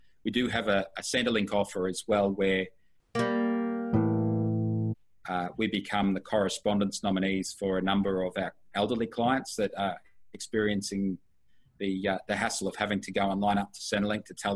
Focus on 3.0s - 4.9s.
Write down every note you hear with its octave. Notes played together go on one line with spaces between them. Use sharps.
G3 A#3
A2 E3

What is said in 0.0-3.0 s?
we do have a, a Centrelink offer as well where